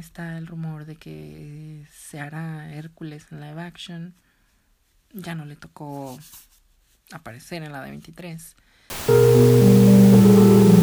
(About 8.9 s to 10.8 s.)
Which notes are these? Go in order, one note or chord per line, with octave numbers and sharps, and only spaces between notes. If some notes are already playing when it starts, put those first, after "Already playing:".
B2 G#4 A#4
B2
G3
G3
A#2 A4
G#4
A#2 G4 A4
F3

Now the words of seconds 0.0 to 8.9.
está el rumor de que se hará Hércules en live action. Ya no le tocó aparecer en la de 23.